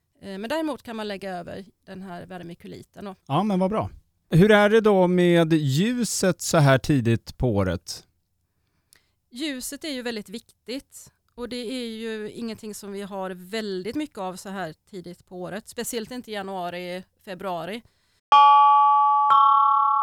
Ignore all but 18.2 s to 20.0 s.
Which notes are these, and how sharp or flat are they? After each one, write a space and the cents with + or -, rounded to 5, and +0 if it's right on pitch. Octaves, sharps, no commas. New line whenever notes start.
G#5 +45 D6 -45
C#6 +0 E6 +30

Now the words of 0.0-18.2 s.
Eh, men däremot kan man lägga över den här vermikuliten. Då. Ja, men vad bra. Hur är det då med ljuset så här tidigt på året? Ljuset är ju väldigt viktigt och det är ju ingenting som vi har väldigt mycket av så här tidigt på året. Speciellt inte januari, februari.